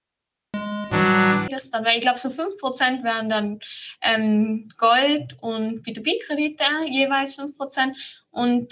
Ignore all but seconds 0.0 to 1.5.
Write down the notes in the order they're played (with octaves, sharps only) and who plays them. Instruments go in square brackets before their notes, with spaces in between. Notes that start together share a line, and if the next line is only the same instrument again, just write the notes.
[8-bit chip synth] G#3
[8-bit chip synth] A2 E3 G3 [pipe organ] F#3 D4